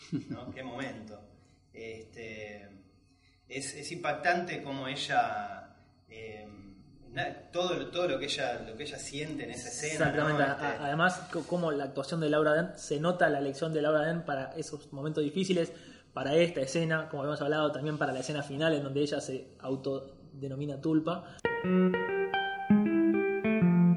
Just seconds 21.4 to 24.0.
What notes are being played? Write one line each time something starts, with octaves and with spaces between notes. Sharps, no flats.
A#4
F#3
A#4
G4
G5
G#3
E4
G4
A3
F3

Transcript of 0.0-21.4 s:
¿no? Qué momento. Este, es, es impactante como ella. eh, todo, lo- todo lo que ella lo que ella siente en esa escena. Exactamente. Este, Además, co- como la actuación de Laura Dern, se nota la elección de Laura Dern para esos momentos difíciles, para esta escena, como habíamos hablado, también para la escena final en donde ella se autodenomina tulpa.